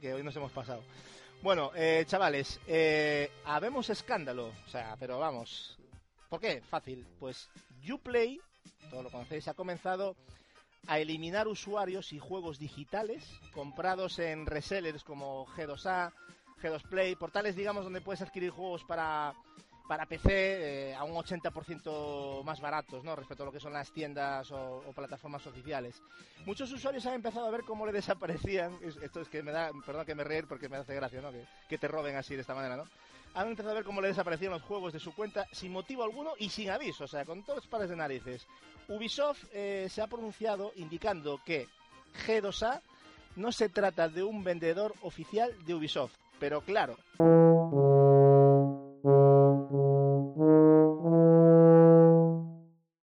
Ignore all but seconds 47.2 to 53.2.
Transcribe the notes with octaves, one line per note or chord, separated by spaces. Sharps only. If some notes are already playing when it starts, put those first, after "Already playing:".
Already playing: E3
C#3
C#3
C#3
D#3
E3